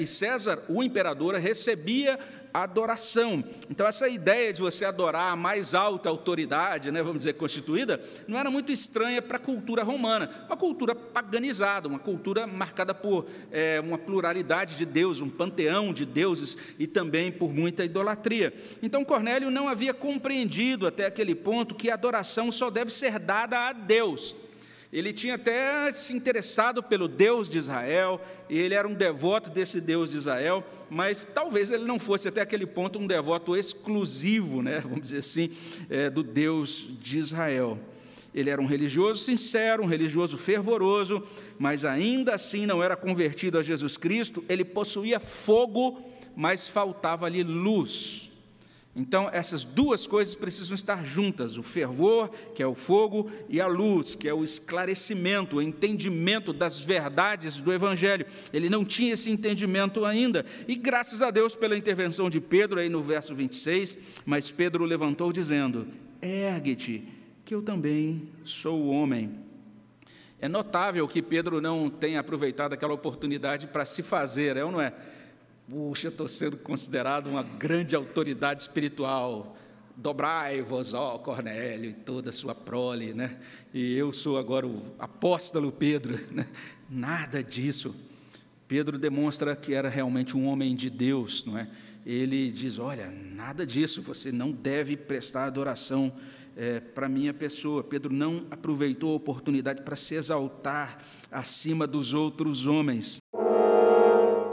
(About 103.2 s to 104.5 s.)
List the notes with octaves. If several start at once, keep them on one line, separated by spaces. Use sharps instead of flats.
G#2 A3 A#3 F#4 G#4 A#4